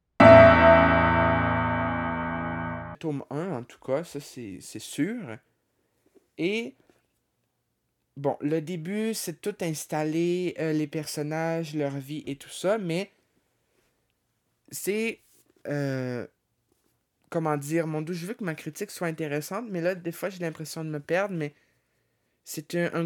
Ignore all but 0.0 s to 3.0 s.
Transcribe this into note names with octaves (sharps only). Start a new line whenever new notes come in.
A1 E2 E5